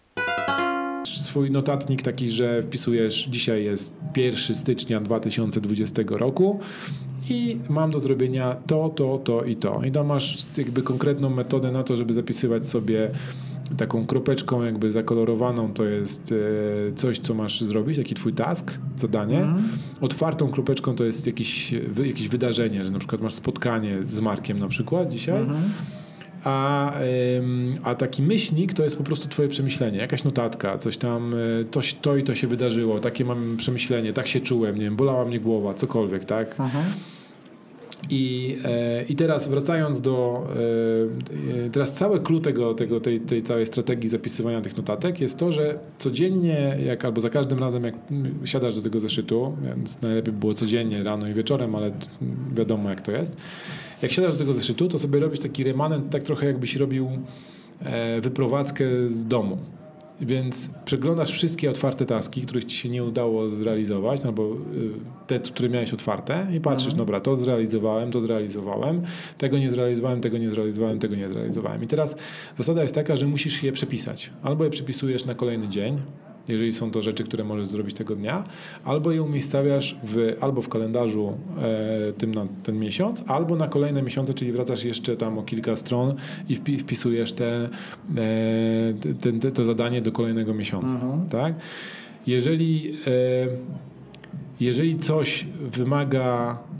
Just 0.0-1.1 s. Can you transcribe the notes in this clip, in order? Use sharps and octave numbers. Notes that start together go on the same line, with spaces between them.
B4
F5
E5
C#4
F4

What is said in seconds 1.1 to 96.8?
swój notatnik taki, że wpisujesz dzisiaj jest 1 stycznia 2020 roku i mam do zrobienia to, to, to i to. I tam masz jakby konkretną metodę na to, żeby zapisywać sobie taką kropeczką jakby zakolorowaną to jest e, coś, co masz zrobić, taki twój task, zadanie. Mm. Otwartą kropeczką to jest jakieś, jakieś wydarzenie, że na przykład masz spotkanie z Markiem na przykład dzisiaj. Mm. A, a taki myślnik to jest po prostu twoje przemyślenie, jakaś notatka, coś tam, e, to, to i to się wydarzyło, takie mam przemyślenie, tak się czułem, nie wiem, bolała mnie głowa, cokolwiek, tak? Aha. I, e, I teraz wracając do. E, teraz całe clue tego, tego, tej, tej całej strategii zapisywania tych notatek jest to, że codziennie, jak albo za każdym razem, jak siadasz do tego zeszytu, najlepiej było codziennie, rano i wieczorem, ale wiadomo jak to jest. Jak siadasz do tego zeszytu, to sobie robisz taki remanent, tak trochę jakbyś robił e, wyprowadzkę z domu. Więc przeglądasz wszystkie otwarte taski, których ci się nie udało zrealizować, albo y, te, które miałeś otwarte i patrzysz, mhm. dobra, to zrealizowałem, to zrealizowałem, tego nie zrealizowałem, tego nie zrealizowałem, tego nie zrealizowałem. I teraz zasada jest taka, że musisz je przepisać. Albo je przepisujesz na kolejny dzień, jeżeli są to rzeczy, które możesz zrobić tego dnia, albo je umiejscawiasz w, albo w kalendarzu e, tym na ten miesiąc, albo na kolejne miesiące, czyli wracasz jeszcze tam o kilka stron i wpisujesz te, e, te, te, to zadanie do kolejnego miesiąca. Mhm. Tak? Jeżeli, e, jeżeli coś wymaga